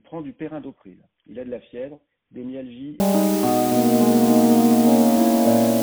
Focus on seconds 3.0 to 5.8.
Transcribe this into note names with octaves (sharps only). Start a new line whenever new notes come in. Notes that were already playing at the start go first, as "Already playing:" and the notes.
Already playing: G3 G#3
D#4
B2
B2 A#3
G#3
D#4
G#3
C#4
E4
A#2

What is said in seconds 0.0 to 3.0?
prend du périndopril. Il a de la fièvre, des myalgies